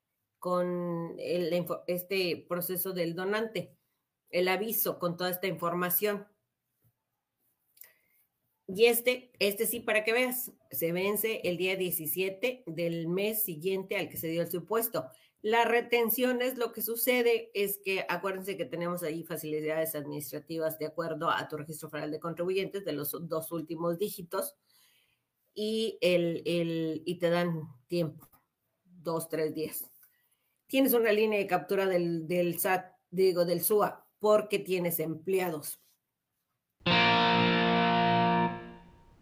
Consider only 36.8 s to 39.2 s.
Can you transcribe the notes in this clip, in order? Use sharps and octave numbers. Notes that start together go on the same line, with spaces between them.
F3 A#3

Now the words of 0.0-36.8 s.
con este proceso del donante, el aviso con toda esta información. Y este, este sí, para que veas, se vence el día 17 del mes siguiente al que se dio el supuesto. La retención es lo que sucede, es que acuérdense que tenemos ahí facilidades administrativas de acuerdo a tu registro federal de contribuyentes de los dos últimos dígitos y, el, el, y te dan tiempo, dos, tres días. Tienes una línea de captura del, del SAT, digo, del SUA, porque tienes empleados.